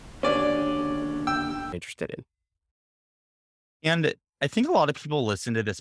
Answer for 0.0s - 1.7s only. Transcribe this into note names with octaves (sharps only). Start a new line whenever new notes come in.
D#2 D3 C#4 D5
G5 E6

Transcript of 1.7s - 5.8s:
interested in. And I think a lot of people listen to this